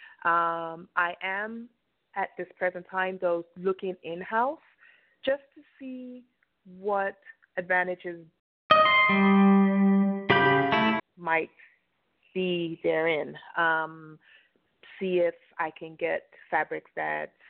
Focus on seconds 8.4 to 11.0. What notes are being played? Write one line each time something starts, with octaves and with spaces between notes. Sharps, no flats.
D#5
C6
G3
C#3 G4 F5 B5 G6
A3 E4